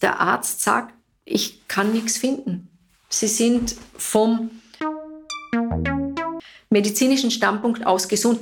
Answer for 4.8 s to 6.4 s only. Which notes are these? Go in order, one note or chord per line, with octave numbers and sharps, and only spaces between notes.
D#4
D6
A#3
E2
C#4
E4